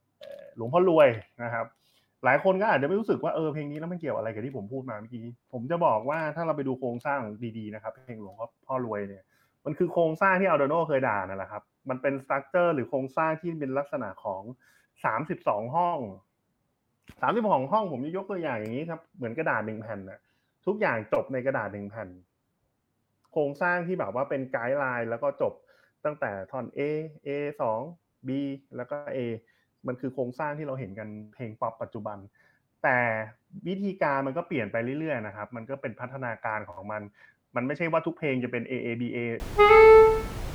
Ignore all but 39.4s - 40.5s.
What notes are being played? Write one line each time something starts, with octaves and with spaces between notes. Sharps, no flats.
G#4
A4